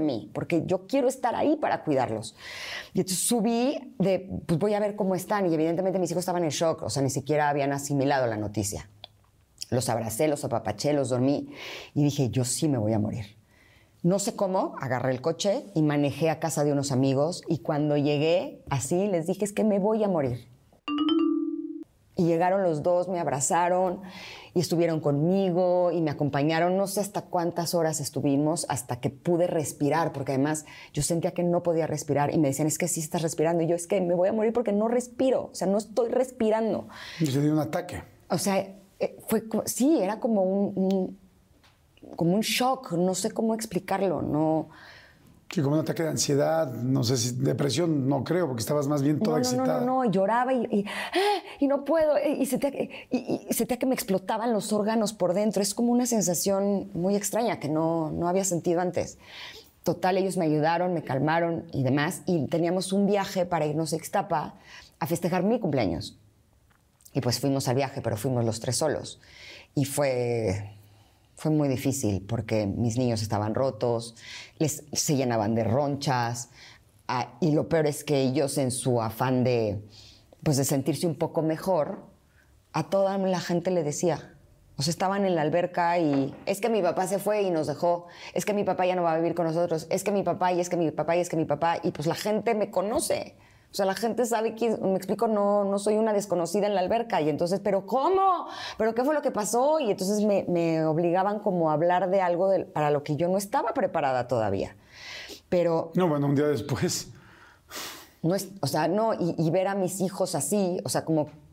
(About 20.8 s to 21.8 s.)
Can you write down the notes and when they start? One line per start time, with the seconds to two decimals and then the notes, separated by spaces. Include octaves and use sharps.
20.88 D4
20.98 D#4
21.09 E4
21.19 D4